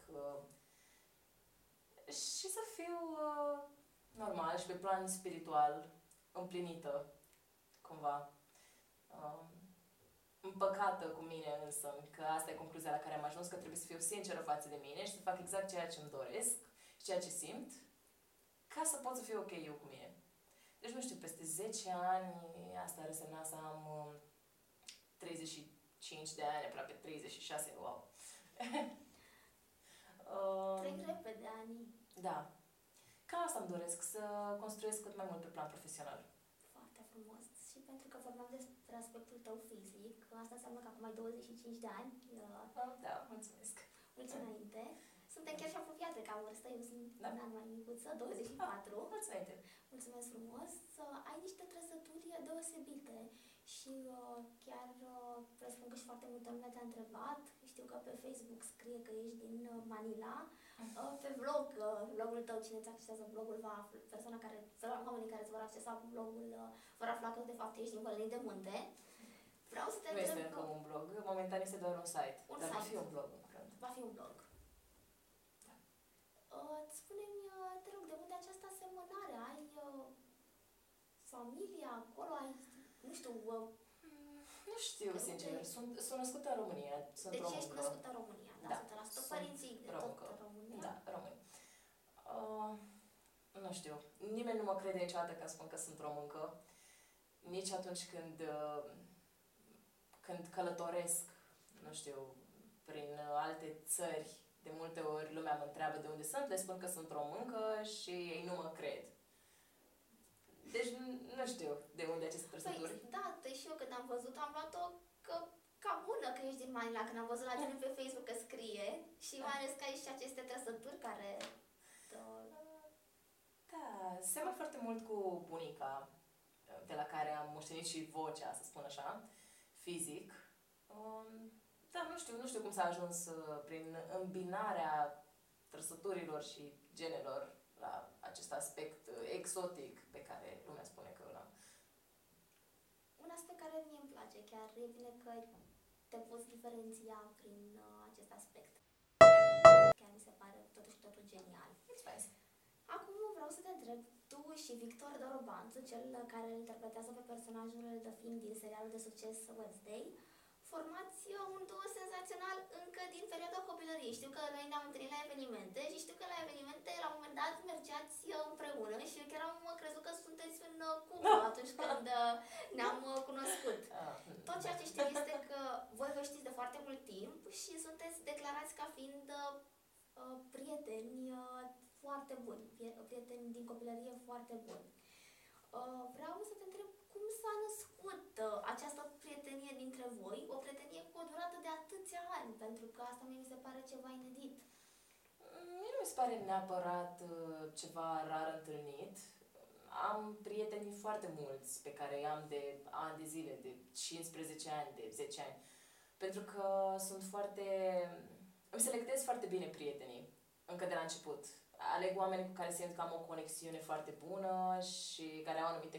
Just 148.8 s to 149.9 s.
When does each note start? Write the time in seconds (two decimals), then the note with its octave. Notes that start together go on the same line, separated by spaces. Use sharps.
149.21 E5
149.65 E5